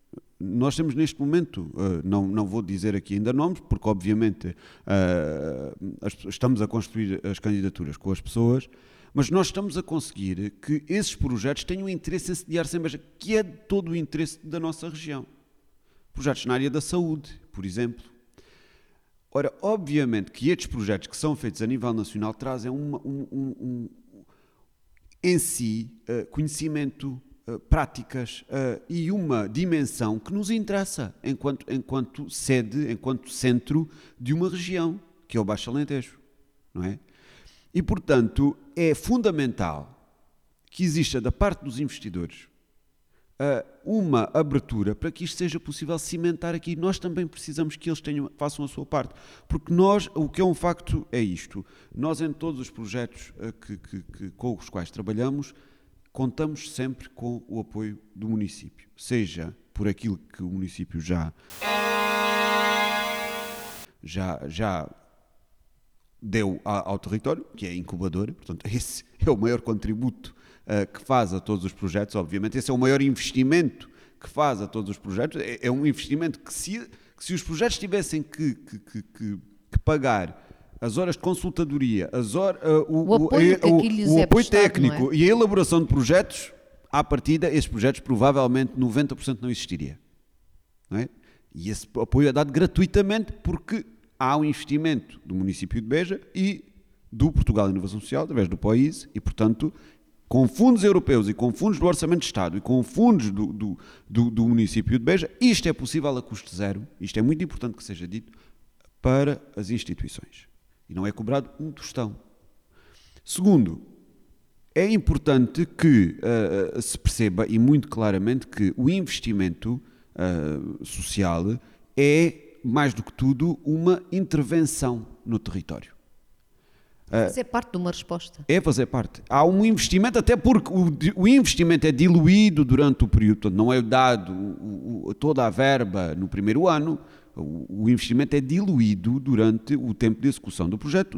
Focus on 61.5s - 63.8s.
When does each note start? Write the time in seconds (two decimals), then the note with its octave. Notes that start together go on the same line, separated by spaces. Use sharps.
61.62 G#3 A#3